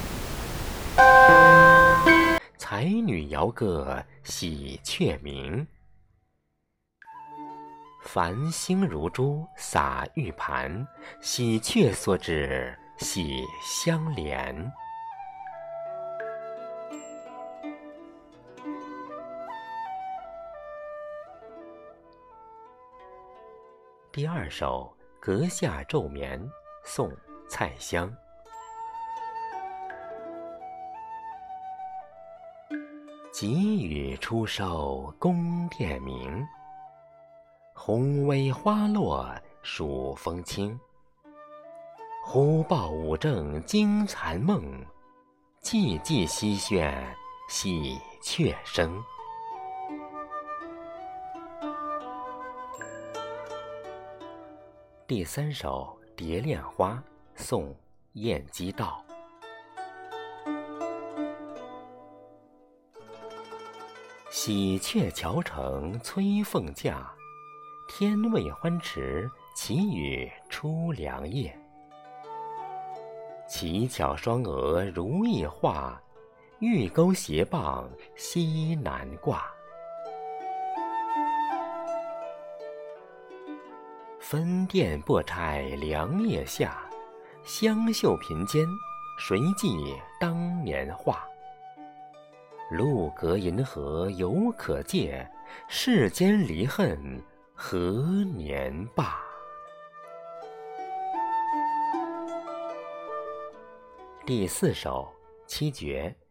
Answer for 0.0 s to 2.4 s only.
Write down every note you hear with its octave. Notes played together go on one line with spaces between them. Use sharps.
C5 F#5 G5
E3
E4 G6 C#7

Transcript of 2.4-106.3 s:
才女遥歌喜鹊鸣。繁星如珠洒玉盘，喜鹊所指喜相连。第二首《阁下昼眠》，宋·蔡襄。急雨初收宫殿明。红薇花落数风清，忽报五正惊残梦，寂寂西轩喜鹊声。第三首《蝶恋花》，宋·晏几道。喜鹊桥成催凤驾。天未欢池，祈雨初凉夜。乞巧双蛾如意画，玉钩斜傍西南挂。分殿拨钗凉夜下，香袖频间，谁记当年话？路隔银河犹可借，世间离恨。何年罢？第四首《七绝·